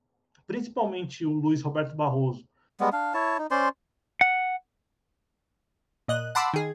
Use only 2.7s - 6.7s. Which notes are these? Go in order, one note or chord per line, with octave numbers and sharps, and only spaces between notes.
G3 G#3 B3
D4 F5
E4 C#5 A5
D#4
C#4 C5 D5 C6
F#5
A#2 D#5 F#6
F#5 A5 B5 C6 D6 E6
D#3 G#4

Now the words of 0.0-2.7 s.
principalmente o Luiz Roberto Barroso,